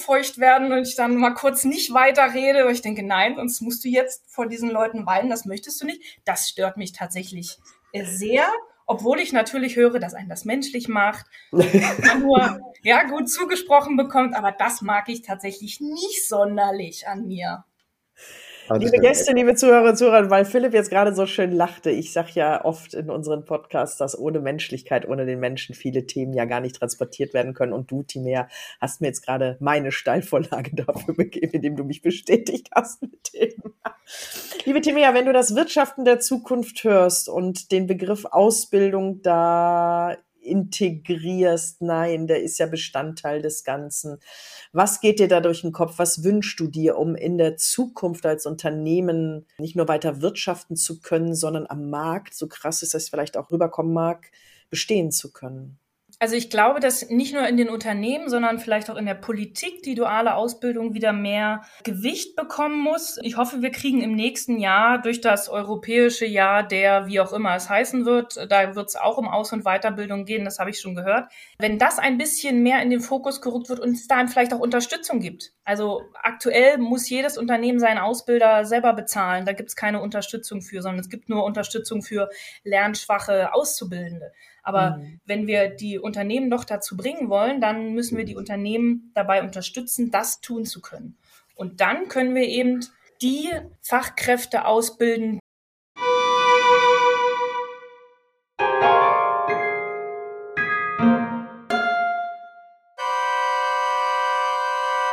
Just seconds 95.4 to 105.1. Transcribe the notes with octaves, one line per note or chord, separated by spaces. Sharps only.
B4 D6
G4 G#4 C5 G#5 A#5
G#4 A#4 F5 G#5 C6 C#6
D5
G#4 C7
D#6 G#6 B6 C7 D#7
A#3 A#4 C5
F5
C5 D5 F#5 B5 G6